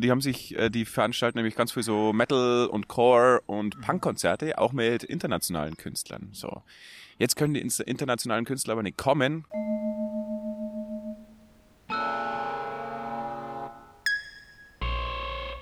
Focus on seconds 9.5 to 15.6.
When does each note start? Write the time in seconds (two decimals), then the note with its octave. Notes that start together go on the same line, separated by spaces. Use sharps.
9.51 A3 D#5
11.90 A#2 C#3 A#3 A4 A5 E6 F#6
14.06 G#6
14.82 A#1 C5 C#5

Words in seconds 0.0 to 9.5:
Die haben sich, äh, die veranstalten nämlich ganz viel so Metal und Core und Punk-Konzerte, auch mit internationalen Künstlern. So. Jetzt können die internationalen Künstler aber nicht kommen.